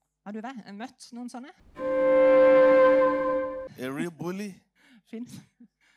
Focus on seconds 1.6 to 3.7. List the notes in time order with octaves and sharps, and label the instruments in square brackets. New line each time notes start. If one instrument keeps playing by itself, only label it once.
[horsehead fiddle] D4 C5